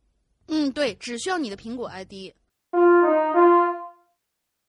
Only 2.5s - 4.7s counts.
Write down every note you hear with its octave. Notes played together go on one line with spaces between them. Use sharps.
F4
D#4
F4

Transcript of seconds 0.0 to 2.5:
嗯，对，只需要你的苹果 ID，